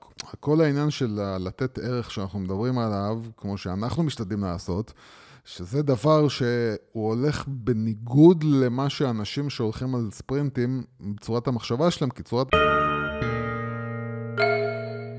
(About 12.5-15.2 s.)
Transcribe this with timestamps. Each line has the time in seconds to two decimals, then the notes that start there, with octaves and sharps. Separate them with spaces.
12.53 D2 A4 D#5 F6
13.21 A#2
14.38 G#4 E5 F5